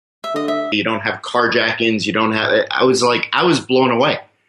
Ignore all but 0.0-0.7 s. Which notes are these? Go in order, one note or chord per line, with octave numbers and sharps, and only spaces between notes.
E5
D3 D#5
E5